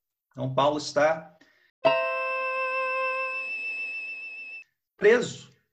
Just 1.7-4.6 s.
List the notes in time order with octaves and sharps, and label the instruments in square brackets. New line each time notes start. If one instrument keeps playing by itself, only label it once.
[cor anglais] C5 [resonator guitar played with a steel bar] E5 A#5 [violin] E7